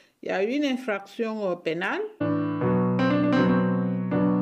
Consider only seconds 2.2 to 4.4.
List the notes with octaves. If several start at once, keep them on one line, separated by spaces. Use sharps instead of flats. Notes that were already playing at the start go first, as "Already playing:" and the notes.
Already playing: A2 E3 D4
B2 F#3
C4
D4
D4
C4
B2 F#3
C4
B2 F#3 D4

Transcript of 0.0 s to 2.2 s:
Il y a une infraction euh, pénale